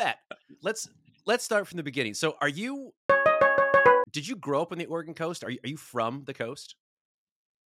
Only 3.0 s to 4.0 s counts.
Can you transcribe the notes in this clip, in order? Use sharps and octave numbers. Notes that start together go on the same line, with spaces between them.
C#5
D#5
C#5
C#5
C#5
B4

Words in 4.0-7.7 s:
Did you grow up on the Oregon coast? Are you, are you from the coast?